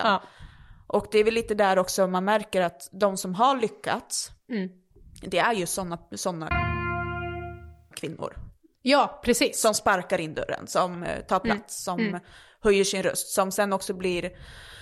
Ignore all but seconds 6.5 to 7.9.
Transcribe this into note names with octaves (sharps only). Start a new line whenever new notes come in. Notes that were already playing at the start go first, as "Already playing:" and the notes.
D#2 A2 F4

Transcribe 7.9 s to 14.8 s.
kvinnor. Ja, precis. Som sparkar in dörren, som eh, tar Mm. plats, som höjer sin röst, som sen också blir